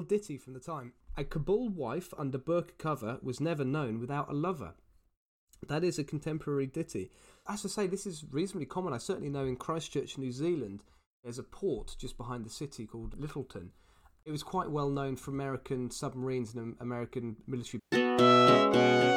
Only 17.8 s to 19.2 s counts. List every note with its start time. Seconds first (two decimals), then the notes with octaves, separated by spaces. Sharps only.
17.92 B3 F#4 A4
18.19 B2 E5
18.47 G#3 C#4
18.74 B2 F#5
19.01 C#4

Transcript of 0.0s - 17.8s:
ditty from the time. A Kabul wife under burqa cover was never known without a lover. That is a contemporary ditty. As I say, this is reasonably common. I certainly know in Christchurch, New Zealand, there's a port just behind the city called Lyttelton. It was quite well known for American submarines and American military